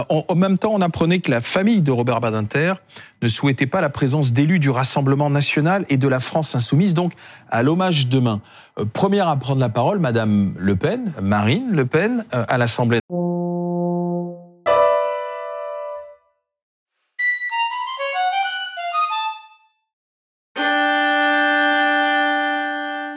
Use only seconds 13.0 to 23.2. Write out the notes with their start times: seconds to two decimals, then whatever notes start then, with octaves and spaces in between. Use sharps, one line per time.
13.12 F3
14.66 B4 D5 E5
17.19 B6
17.50 A#5
17.70 B5
17.86 C6
17.98 C#5
18.14 F#5
18.31 G5
18.44 F#6
18.76 F5
18.93 D#6
19.10 A5
20.56 D4 G5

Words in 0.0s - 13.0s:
En, même temps, on apprenait que la famille de Robert Badinter ne souhaitait pas la présence d'élus du Rassemblement national et de la France insoumise, donc à l'hommage demain. Euh, première à prendre la parole, Madame Le Pen, Marine Le Pen, euh, à l'Assemblée